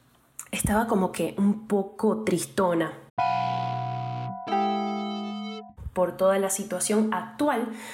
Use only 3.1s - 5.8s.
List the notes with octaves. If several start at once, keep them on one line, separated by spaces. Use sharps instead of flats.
B1 F5 F#5 G#5 B5
G#3 E4 G4 A4 D#6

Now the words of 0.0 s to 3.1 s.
estaba como que un poco tristona